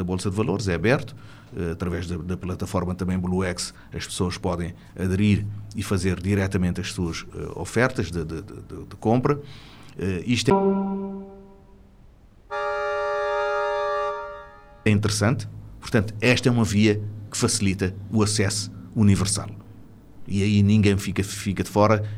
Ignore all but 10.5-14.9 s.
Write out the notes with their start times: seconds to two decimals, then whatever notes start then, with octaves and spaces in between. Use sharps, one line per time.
10.51 G3
12.51 G#4 D5 A#5 D6 D#6 F6